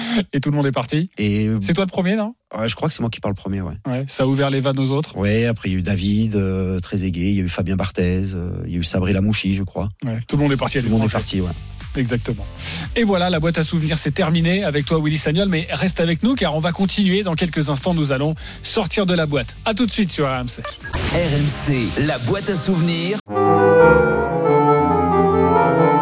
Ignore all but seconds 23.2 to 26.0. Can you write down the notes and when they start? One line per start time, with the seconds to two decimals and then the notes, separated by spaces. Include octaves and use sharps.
23.29 G#2
23.35 G4
23.46 E3
23.57 E3 B4
23.79 D2 A#4
23.95 D2
24.11 C#3
24.29 E3
24.44 D3 A4
24.62 D3
24.67 A4
24.78 F2
24.89 G#4
24.95 F2
25.11 F2 G4
25.28 F2 A4
25.44 C#3
25.55 A#4
25.61 E3
25.78 D3 A4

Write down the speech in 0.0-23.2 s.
Et tout le monde est parti. Et C'est toi le premier, non? Ouais, je crois que c'est moi qui parle le premier, ouais. Ouais. Ça a ouvert les vannes aux autres. Ouais, après il y a eu David, euh, très aigué, il y a eu Fabien Barthez, euh, il y a eu Sabri Lamouchi, je crois. Ouais. Tout le monde est parti à Tout le monde est parti, ouais. Exactement. Et voilà, la boîte à souvenirs, c'est terminé avec toi, Willy Sagnol. Mais reste avec nous car on va continuer. Dans quelques instants, nous allons sortir de la boîte. À tout de suite sur RMC. RMC, la boîte à souvenirs.